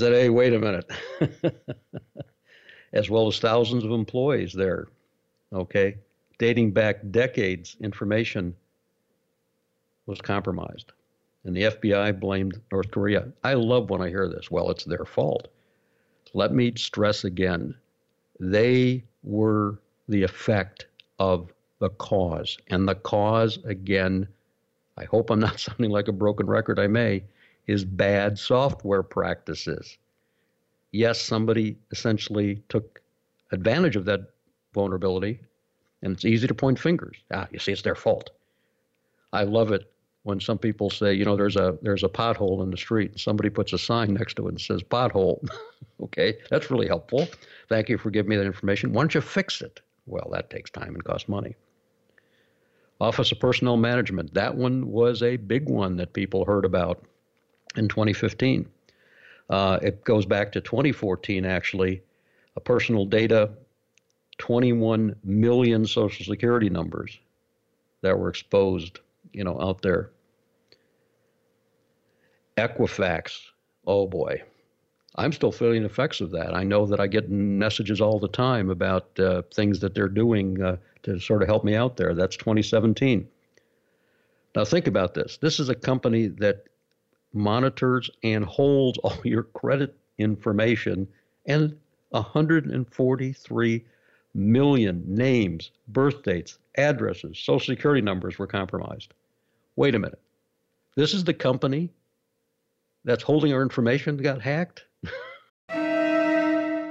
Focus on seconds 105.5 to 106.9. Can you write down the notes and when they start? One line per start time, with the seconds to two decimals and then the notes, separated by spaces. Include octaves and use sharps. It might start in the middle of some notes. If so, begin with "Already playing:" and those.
105.70 D#4 E5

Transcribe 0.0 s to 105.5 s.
said, hey, wait a minute. as well as thousands of employees there. Okay? Dating back decades, information was compromised. And the FBI blamed North Korea. I love when I hear this. Well, it's their fault. Let me stress again they were the effect of the cause. And the cause, again, I hope I'm not sounding like a broken record, I may, is bad software practices. Yes, somebody essentially took advantage of that vulnerability, and it's easy to point fingers. Ah, you see, it's their fault. I love it when some people say, you know, there's a there's a pothole in the street, and somebody puts a sign next to it and says pothole. okay, that's really helpful. Thank you for giving me that information. Why don't you fix it? Well, that takes time and costs money. Office of Personnel Management. That one was a big one that people heard about in 2015. Uh, it goes back to 2014, actually. A personal data, 21 million Social Security numbers that were exposed you know, out there. Equifax, oh boy. I'm still feeling the effects of that. I know that I get messages all the time about uh, things that they're doing uh, to sort of help me out there. That's 2017. Now, think about this. This is a company that monitors and holds all your credit information and 143 million names, birth dates, addresses, social security numbers were compromised. Wait a minute. This is the company that's holding our information that got hacked?